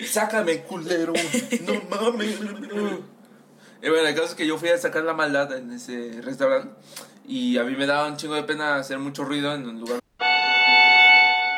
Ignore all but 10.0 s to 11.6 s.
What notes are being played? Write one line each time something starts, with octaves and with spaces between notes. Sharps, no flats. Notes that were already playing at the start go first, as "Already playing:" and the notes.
F#5 A5